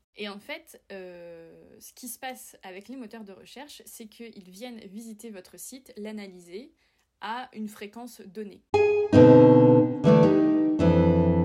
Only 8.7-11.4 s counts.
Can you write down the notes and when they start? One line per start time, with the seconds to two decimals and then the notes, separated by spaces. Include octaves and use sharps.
8.74 G#4 G#5
9.13 B2 D3 C4 D#4
10.04 D3 E3 A3 D5
10.23 D#4 G4
10.79 F2 E3 D4